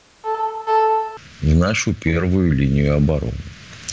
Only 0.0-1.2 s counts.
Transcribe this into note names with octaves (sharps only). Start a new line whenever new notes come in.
A4
A4